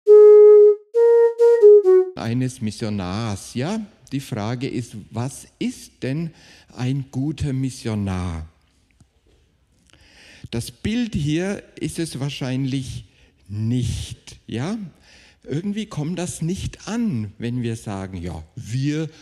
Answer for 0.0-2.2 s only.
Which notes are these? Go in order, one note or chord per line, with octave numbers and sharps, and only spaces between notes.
G#4
A#4
A#4
G#4
F#4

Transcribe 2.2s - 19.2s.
eines Missionars. Ja, die Frage ist, was ist denn ein guter Missionar? Das Bild hier ist es wahrscheinlich nicht. Ja, irgendwie kommt das nicht an, wenn wir sagen, ja, wir